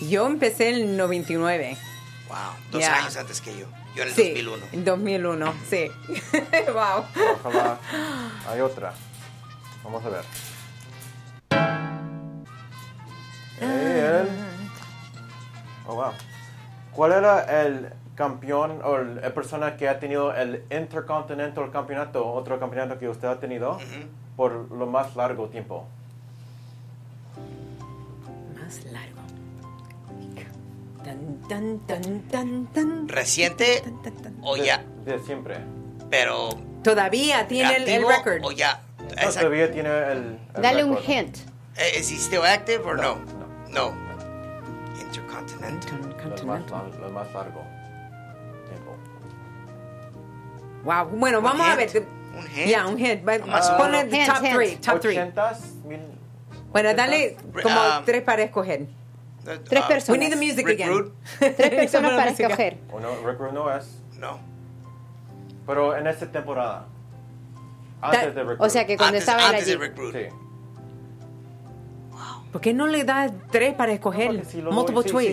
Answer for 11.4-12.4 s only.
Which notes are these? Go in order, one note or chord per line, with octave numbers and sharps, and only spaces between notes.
D#3 E3 A3 C#4 G5